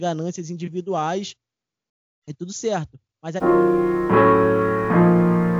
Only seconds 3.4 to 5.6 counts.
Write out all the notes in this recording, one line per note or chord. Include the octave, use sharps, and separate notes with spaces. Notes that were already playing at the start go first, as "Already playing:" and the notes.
Already playing: D#3 F#3 C4 F4
A2 F#3 A3 C#4
A#2 F3 A#3 D#4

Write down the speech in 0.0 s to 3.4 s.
ganâncias individuais, é tudo certo. Mas a